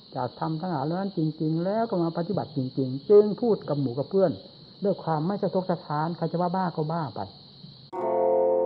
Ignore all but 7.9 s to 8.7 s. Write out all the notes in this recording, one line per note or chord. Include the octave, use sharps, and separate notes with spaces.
C3 F3 F#3 A3